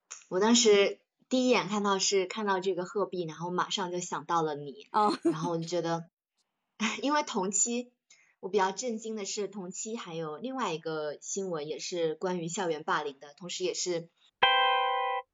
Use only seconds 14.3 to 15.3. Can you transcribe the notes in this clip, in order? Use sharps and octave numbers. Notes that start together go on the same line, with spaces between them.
B4 C5 G5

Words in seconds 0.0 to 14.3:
我当时。第一眼看到是看到这个鹤壁，然后马上就想到了你，哦然后我就觉得，因为同期我比较震惊的是，同期还有另外一个新闻也是关于校园霸凌的，同时也是